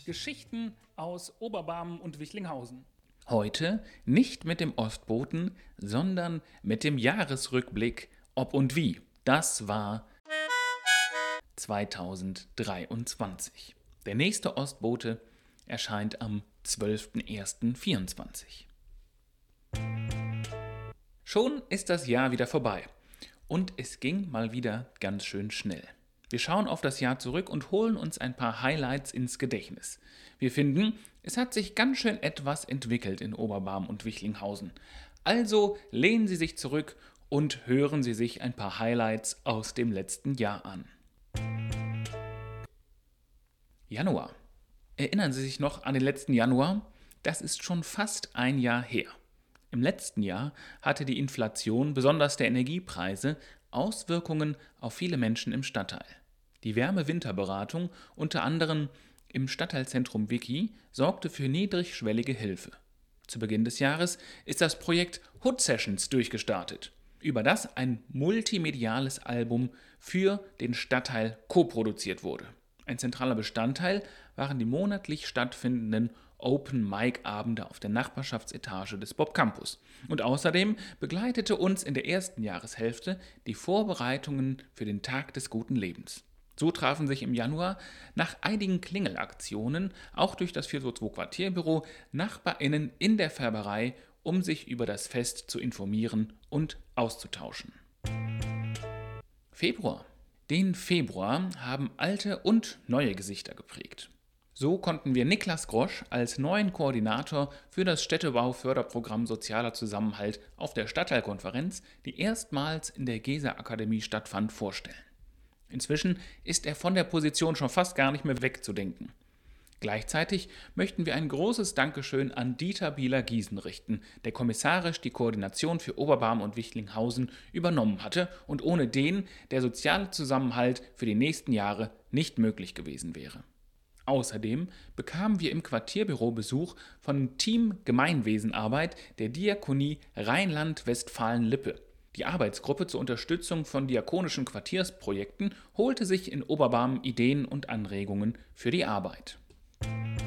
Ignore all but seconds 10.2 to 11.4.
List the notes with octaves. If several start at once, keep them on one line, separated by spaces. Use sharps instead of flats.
D#4
B4
F#5 G#5
D#4 B4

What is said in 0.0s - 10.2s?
Geschichten aus Oberbarmen und Wichlinghausen. Heute nicht mit dem Ostboten, sondern mit dem Jahresrückblick Ob und Wie. Das war